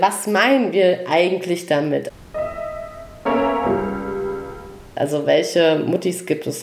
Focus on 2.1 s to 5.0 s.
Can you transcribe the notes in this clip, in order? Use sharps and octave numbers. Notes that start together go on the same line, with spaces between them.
D#5 E5
A#3 B3 C#4 A#4 C#5 E5
C#2 G3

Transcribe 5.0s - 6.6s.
Also welche Muttis gibt es?